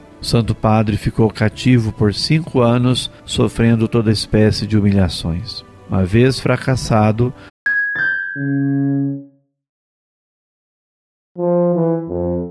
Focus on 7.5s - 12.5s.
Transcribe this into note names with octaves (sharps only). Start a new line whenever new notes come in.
G#6
G6 A6
C#3
F3
E3
F2